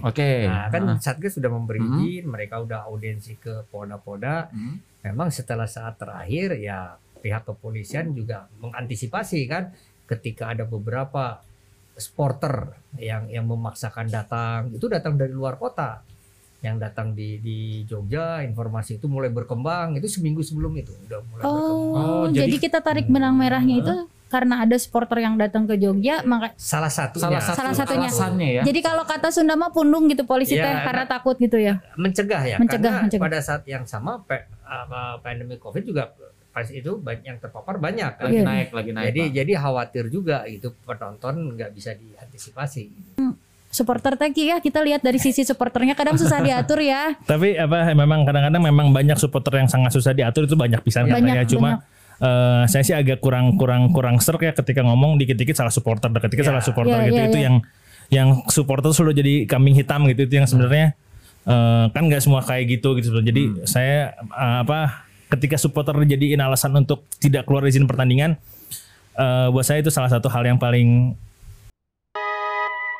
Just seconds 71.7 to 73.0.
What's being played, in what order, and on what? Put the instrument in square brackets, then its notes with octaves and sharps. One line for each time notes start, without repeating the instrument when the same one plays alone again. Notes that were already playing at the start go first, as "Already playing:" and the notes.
[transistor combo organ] G#4 D#5 [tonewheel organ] B5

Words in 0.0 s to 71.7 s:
Oke. Nah, kan Ah. Satgas sudah memberi Hmm. izin, mereka udah audiensi ke Polda-Polda. Hmm. Memang setelah saat terakhir ya pihak kepolisian juga mengantisipasi kan ketika ada beberapa sporter yang yang memaksakan datang, itu datang dari luar kota. Yang datang di di Jogja, informasi itu mulai berkembang, itu seminggu sebelum itu udah mulai berkembang. Oh, Oh, jadi, jadi- kita tarik benang merahnya itu karena ada supporter yang datang ke Jogja, maka Salah satunya. Salah satu Salah satunya. alasannya ya. jadi kalau kata Sunda mah pundung gitu polisi Ya, teh karena nah- takut gitu ya. mencegah ya Mencegah, karena mencegah. pada saat yang sama pe- apa, pandemi covid juga pas itu banyak yang terpapar banyak kan. lagi Iya. naik, lagi naik. jadi Pak. jadi khawatir juga itu penonton nggak bisa diantisipasi Supporter teh Ki, ya kita lihat dari sisi supporternya kadang susah diatur ya. Tapi apa memang kadang-kadang memang banyak supporter yang sangat susah diatur itu banyak pisan Banyak, katanya. Cuma eh, saya sih agak kurang kurang kurang serk ya ketika ngomong dikit-dikit salah supporter, dikit-dikit Ya. salah supporter Ya, gitu. ya, itu ya. yang yang supporter selalu jadi kambing hitam gitu itu yang sebenarnya eh, kan nggak semua kayak gitu gitu. Jadi saya eh, apa ketika supporter dijadiin alasan untuk tidak keluar izin pertandingan eh, buat saya itu salah satu hal yang paling